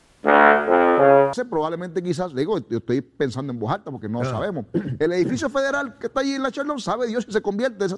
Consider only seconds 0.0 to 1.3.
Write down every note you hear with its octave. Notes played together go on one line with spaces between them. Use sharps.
D2
F2
C#3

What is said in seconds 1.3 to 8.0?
ser, probablemente quizás, digo, yo estoy pensando en voz alta porque no Ah. sabemos. El edificio federal que está allí en la Charlotte, sabe Dios si se convierte ese